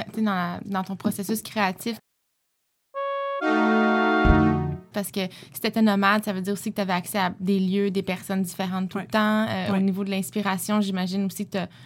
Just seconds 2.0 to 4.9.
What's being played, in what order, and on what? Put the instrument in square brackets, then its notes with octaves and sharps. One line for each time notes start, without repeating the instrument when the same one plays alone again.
[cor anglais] C#5
[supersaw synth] A3 D#4 [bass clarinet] F#4 [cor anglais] F5
[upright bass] F2 D3